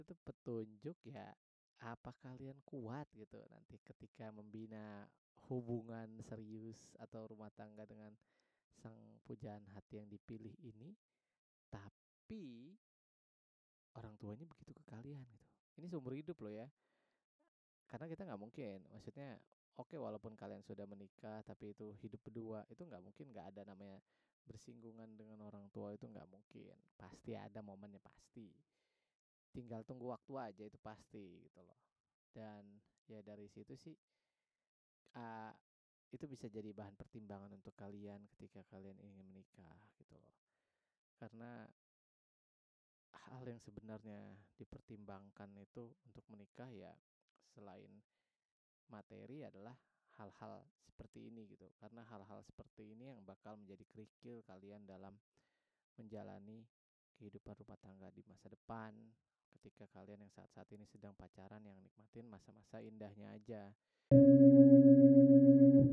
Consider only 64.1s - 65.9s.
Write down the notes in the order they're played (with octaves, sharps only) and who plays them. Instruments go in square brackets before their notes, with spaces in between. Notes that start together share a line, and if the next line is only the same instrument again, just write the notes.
[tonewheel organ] C3 C#4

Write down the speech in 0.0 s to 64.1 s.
tuh petunjuk ya apa kalian kuat gitu nanti ketika membina hubungan serius atau rumah tangga dengan sang pujaan hati yang dipilih ini tapi orang tuanya begitu ke kalian gitu. Ini seumur hidup loh ya. Karena kita nggak mungkin maksudnya oke okay, walaupun kalian sudah menikah tapi itu hidup berdua itu nggak mungkin nggak ada namanya bersinggungan dengan orang tua itu nggak mungkin. Pasti ada momennya pasti. Tinggal tunggu waktu aja itu pasti gitu loh. Dan ya dari situ sih uh, itu bisa jadi bahan pertimbangan untuk kalian ketika kalian ingin menikah gitu loh. Karena hal yang sebenarnya dipertimbangkan itu untuk menikah ya selain materi adalah hal-hal seperti ini gitu. Karena hal-hal seperti ini yang bakal menjadi kerikil kalian dalam menjalani kehidupan rumah tangga di masa depan ketika kalian yang saat-saat ini sedang pacaran yang nikmatin masa-masa indahnya aja.